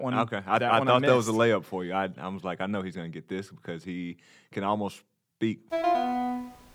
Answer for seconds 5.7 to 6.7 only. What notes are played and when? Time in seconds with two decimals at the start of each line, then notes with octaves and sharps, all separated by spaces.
5.72 E4
5.83 F4
5.95 B3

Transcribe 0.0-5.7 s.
one. okay. I, I one thought that was a layup for you. I, I was like, I know he's going to get this because he can almost speak